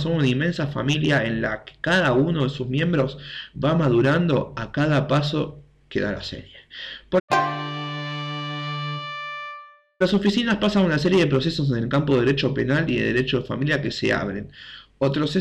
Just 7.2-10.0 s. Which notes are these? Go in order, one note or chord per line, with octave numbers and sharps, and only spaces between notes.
D3 F4 G4 D5